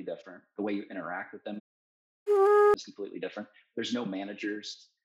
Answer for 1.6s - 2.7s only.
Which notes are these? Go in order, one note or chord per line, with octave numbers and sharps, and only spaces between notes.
G#4
G4
G#4